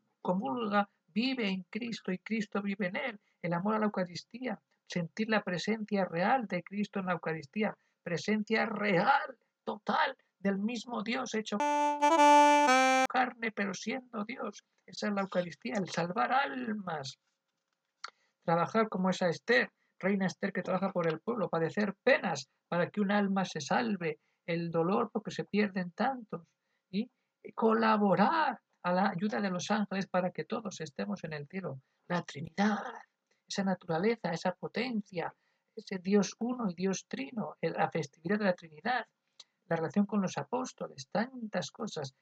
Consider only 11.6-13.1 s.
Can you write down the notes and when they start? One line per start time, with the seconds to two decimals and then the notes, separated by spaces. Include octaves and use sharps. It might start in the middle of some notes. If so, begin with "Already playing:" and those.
Already playing: D4
12.01 D4
12.10 E4
12.17 D4
12.67 C4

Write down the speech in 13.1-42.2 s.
carne, pero siendo Dios. Esa es la Eucaristía, el salvar almas. Trabajar como esa Esther, reina Esther que trabaja por el pueblo, padecer penas para que un alma se salve, el dolor porque se pierden tantos, y colaborar a la ayuda de los ángeles para que todos estemos en el cielo. La Trinidad, esa naturaleza, esa potencia, ese Dios uno y Dios trino, la festividad de la Trinidad, la relación con los apóstoles, tantas cosas.